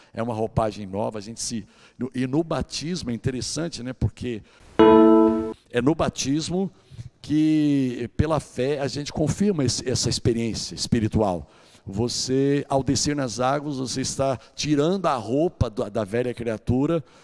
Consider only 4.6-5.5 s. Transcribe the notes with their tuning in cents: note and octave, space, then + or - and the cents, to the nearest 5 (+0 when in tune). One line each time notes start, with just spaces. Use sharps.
A#3 -40 E4 +0 A4 +0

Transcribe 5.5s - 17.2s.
é no batismo que pela fé a gente confirma esse, essa experiência espiritual. Você, ao descer nas águas, você está tirando a roupa da, da velha criatura